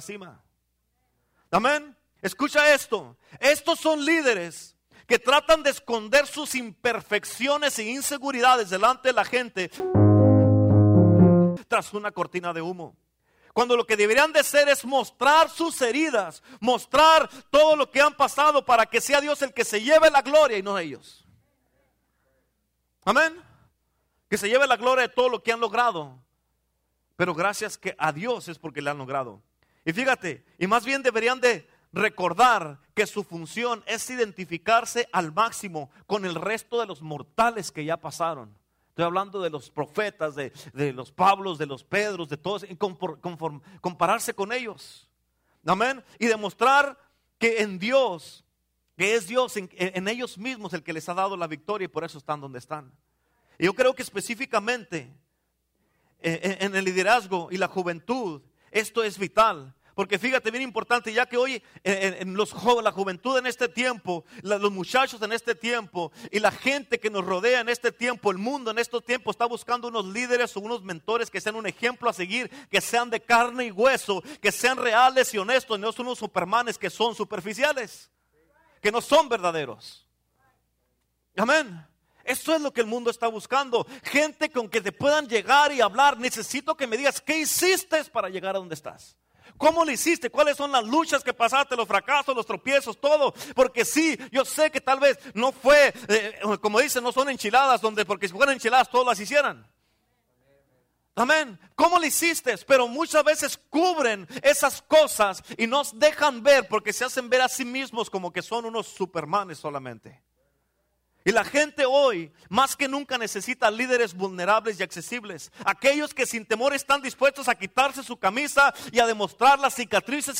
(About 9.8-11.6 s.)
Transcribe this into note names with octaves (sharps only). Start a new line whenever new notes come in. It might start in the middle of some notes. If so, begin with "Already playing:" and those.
Already playing: F#4
G#2
C4
G#2
G#2
F3
F3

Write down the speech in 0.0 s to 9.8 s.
cima. Amén. Escucha esto. Estos son líderes que tratan de esconder sus imperfecciones e inseguridades delante de la gente